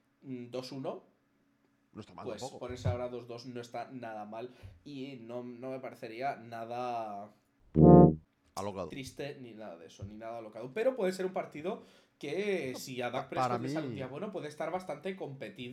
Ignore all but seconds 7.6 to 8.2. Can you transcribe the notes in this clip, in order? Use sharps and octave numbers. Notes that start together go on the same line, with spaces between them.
D#2 D3 F3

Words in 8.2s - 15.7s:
Alocado. triste ni nada de eso, ni nada alocado. Pero puede ser un partido que si a Dak Prescott mí- un día bueno puede estar bastante competido.